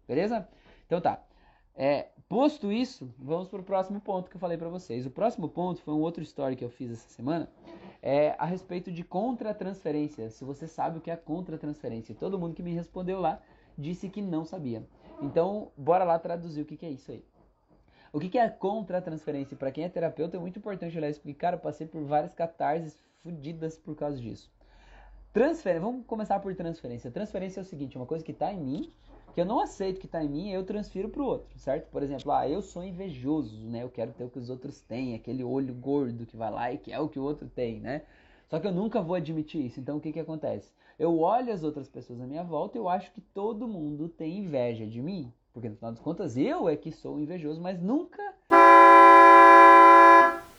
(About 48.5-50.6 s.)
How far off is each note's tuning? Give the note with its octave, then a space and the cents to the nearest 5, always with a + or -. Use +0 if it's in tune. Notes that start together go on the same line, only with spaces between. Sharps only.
C#4 -5 E4 +40 G4 +0